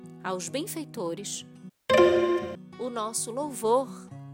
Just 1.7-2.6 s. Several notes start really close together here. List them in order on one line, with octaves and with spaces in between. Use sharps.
C5 D5 F4